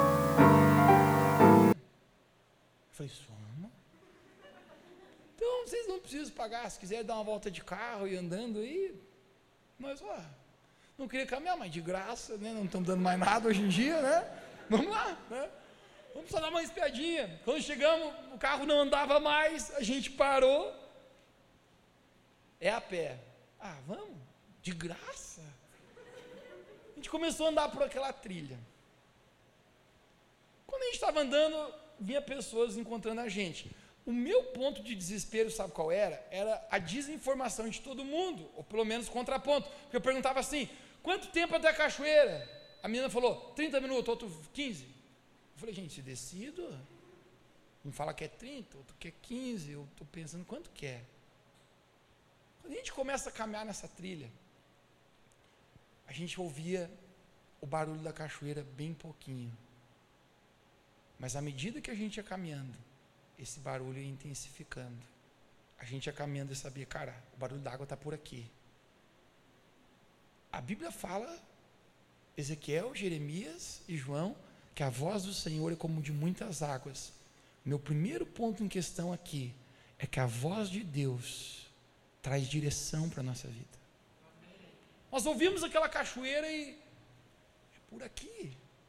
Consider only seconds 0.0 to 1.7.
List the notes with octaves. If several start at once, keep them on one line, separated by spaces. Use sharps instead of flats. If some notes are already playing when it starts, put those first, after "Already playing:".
Already playing: E2 D3 A3 C#5 C#6 D6
G2 D3 A3 A#4 A#5
F5
G4 G5
A2 E3 G3 A#3 A4 A5